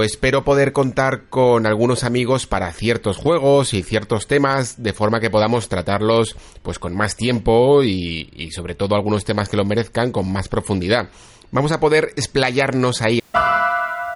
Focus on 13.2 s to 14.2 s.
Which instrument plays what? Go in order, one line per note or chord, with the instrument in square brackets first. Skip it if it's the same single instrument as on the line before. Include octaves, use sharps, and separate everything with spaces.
[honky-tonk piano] E5 F5 B5 D6 E6 F#6